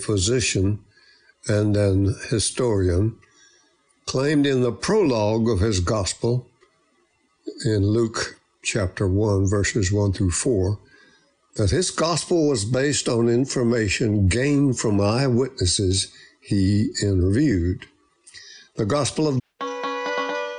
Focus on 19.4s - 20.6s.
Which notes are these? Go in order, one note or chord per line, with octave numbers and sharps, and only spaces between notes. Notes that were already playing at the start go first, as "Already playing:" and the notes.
C#4 B4
C#4
D4
C#4
D4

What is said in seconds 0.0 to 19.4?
physician and an historian, claimed in the prologue of his gospel, in Luke chapter 1, verses 1 through 4, that his gospel was based on information gained from eyewitnesses he interviewed. The Gospel of